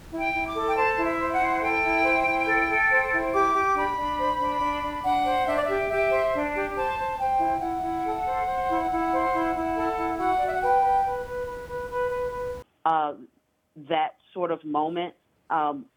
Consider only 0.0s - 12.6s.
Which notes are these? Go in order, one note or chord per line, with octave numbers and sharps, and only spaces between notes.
E4
G5
E4
D6
A4
G5
C5 A5
E4
E5
C5
F#5
E4
A4 G5
E4
C5
E4
A4
A4
C5
E4
G4 D6
G4
D4 B5
D4
C5
D4
D4
D4
D4 F#5
C5
D4 E5
D5
G4 E5
G4 E5
C5
D4
G4
C5 A5
C5
C5 G5
E4
E4 F#5
E4
A4
C5
C5
E4
E4
C5
E4
E4
A4
E4
F#4 F#5
F#4 D5
E5
F#5
B4 G5
B4
B4
B4
B4
B4
B4
B4
B4